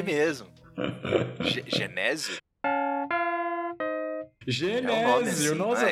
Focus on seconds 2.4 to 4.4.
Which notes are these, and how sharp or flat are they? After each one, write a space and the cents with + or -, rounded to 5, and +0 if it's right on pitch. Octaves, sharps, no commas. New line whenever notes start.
C#4 +10 F5 +40 A5 -10
F4 -40 F5 +0
D#4 -10 C5 -5 D#5 +20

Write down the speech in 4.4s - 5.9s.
Genésio, É um assim, nossa, né?